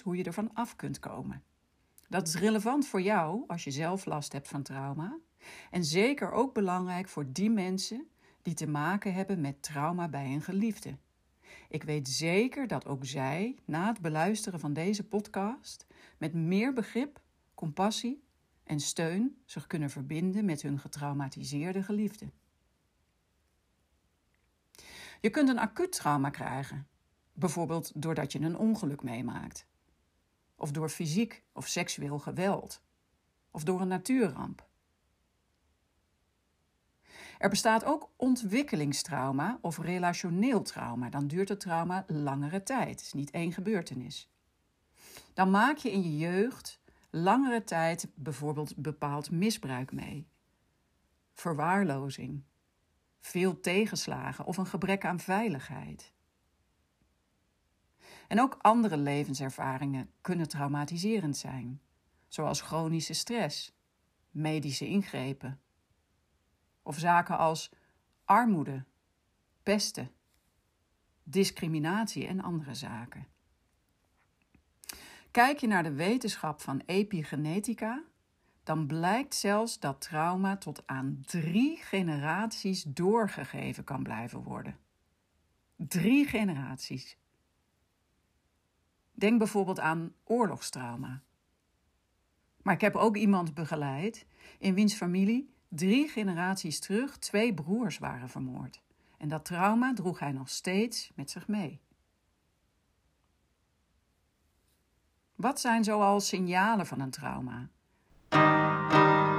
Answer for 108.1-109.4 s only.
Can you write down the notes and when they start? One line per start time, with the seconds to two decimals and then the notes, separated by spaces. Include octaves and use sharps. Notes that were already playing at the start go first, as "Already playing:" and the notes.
108.32 G#2 D#3 G3
108.90 G#2 D#3 G3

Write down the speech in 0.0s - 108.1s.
hoe je ervan af kunt komen. Dat is relevant voor jou als je zelf last hebt van trauma en zeker ook belangrijk voor die mensen die te maken hebben met trauma bij een geliefde. Ik weet zeker dat ook zij na het beluisteren van deze podcast met meer begrip, compassie en steun zich kunnen verbinden met hun getraumatiseerde geliefde. Je kunt een acuut trauma krijgen, bijvoorbeeld doordat je een ongeluk meemaakt, of door fysiek of seksueel geweld, of door een natuurramp. Er bestaat ook ontwikkelingstrauma of relationeel trauma. Dan duurt het trauma langere tijd. Het is niet één gebeurtenis. Dan maak je in je jeugd langere tijd bijvoorbeeld bepaald misbruik mee. Verwaarlozing, veel tegenslagen of een gebrek aan veiligheid. En ook andere levenservaringen kunnen traumatiserend zijn, zoals chronische stress, medische ingrepen of zaken als armoede, pesten, discriminatie en andere zaken. Kijk je naar de wetenschap van epigenetica, dan blijkt zelfs dat trauma tot aan drie generaties doorgegeven kan blijven worden. Drie generaties. Denk bijvoorbeeld aan oorlogstrauma. Maar ik heb ook iemand begeleid in wiens familie drie generaties terug twee broers waren vermoord. En dat trauma droeg hij nog steeds met zich mee. Wat zijn zoal signalen van een trauma?